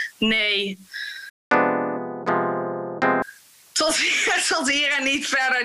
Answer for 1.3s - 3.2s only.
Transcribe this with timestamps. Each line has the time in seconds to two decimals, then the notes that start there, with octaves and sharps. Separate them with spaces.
1.51 C3 F3 G#3 B3 D4
2.26 C3 F3 G#3 B3
3.02 C3 F3 G#3 B3 C4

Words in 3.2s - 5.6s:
tot hier, tot hier en niet verder.